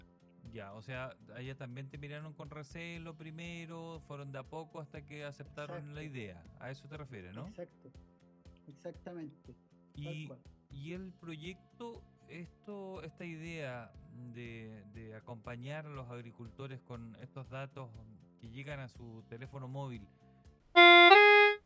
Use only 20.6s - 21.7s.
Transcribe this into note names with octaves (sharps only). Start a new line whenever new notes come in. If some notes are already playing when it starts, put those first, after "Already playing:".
F4
G4
G#4